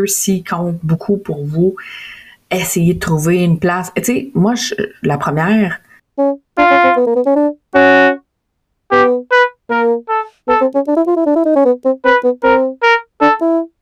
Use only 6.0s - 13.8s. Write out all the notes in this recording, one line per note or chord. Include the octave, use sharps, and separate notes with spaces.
C#4
D4 F4
C#4
C4
B3
A#3
B3
C#4
D4
C#4 F#4
B3 G4
B4
A#3 A#4
A4
B3 A4
C4
C#4
D4
E4
F4
E4
D4
E4
D#4
C#4
B3
C4
C4 B4
B3
C4 A#4
A#4
D4 A4
E4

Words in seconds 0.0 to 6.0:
eux, s'ils comptent beaucoup pour vous, essayez de trouver une place. Tu sais, moi, je, la première,